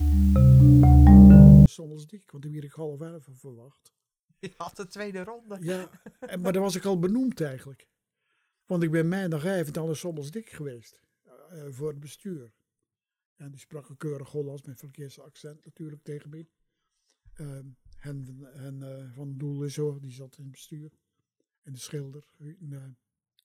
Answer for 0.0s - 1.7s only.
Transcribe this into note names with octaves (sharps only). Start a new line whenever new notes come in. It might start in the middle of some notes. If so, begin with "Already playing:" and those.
Already playing: D2
G3
C3
D4
D2
G3
D3